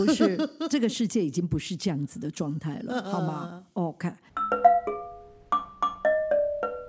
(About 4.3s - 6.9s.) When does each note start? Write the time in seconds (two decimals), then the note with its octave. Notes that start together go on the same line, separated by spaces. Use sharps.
4.37 E6
4.52 B4
4.65 F5
4.87 G#4
5.52 D6
5.83 D6
6.05 D#5
6.31 D5
6.63 B4